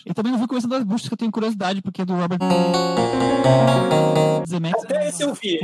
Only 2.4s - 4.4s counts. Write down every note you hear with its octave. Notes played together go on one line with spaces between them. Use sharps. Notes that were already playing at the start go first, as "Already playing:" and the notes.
Already playing: F#3 C#4
F3
F#4
A#2 A#3
C4
A#2
C#4
C3 C4
A#3
C#4
F#3
D#3
D#3